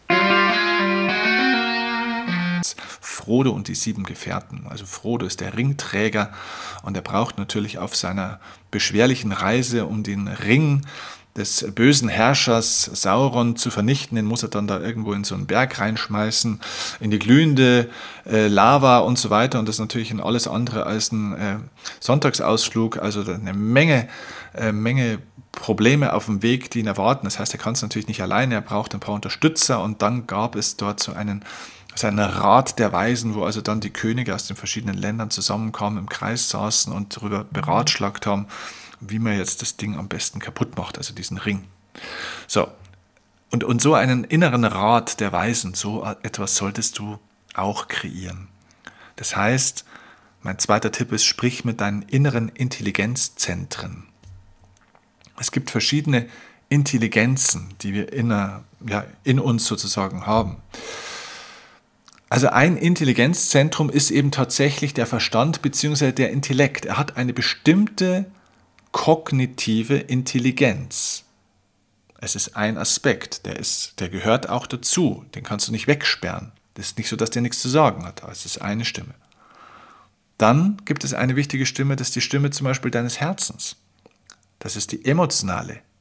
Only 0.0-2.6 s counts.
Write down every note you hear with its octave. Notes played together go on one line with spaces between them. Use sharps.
F#3 F4
G3
F4
G#3 F4
G3
G#3 F#4
A3
C4
A#3
F3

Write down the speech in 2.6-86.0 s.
es Frodo und die sieben Gefährten. Also Frodo ist der Ringträger und er braucht natürlich auf seiner beschwerlichen Reise um den Ring des bösen Herrschers Sauron zu vernichten, den muss er dann da irgendwo in so einen Berg reinschmeißen, in die glühende äh, Lava und so weiter. Und das ist natürlich alles andere als ein äh, Sonntagsausflug, also eine Menge, äh, Menge Probleme auf dem Weg, die ihn erwarten. Das heißt, er kann es natürlich nicht alleine, er braucht ein paar Unterstützer und dann gab es dort so einen seinen Rat der Weisen, wo also dann die Könige aus den verschiedenen Ländern zusammenkamen, im Kreis saßen und darüber beratschlagt haben, wie man jetzt das Ding am besten kaputt macht, also diesen Ring. So, und, und so einen inneren Rat der Weisen, so etwas solltest du auch kreieren. Das heißt, mein zweiter Tipp ist, sprich mit deinen inneren Intelligenzzentren. Es gibt verschiedene Intelligenzen, die wir in, ja, in uns sozusagen haben. Also ein Intelligenzzentrum ist eben tatsächlich der Verstand bzw. der Intellekt. Er hat eine bestimmte kognitive Intelligenz. Es ist ein Aspekt, der, ist, der gehört auch dazu. Den kannst du nicht wegsperren. Das ist nicht so, dass der nichts zu sagen hat. Es ist eine Stimme. Dann gibt es eine wichtige Stimme, das ist die Stimme zum Beispiel deines Herzens. Das ist die emotionale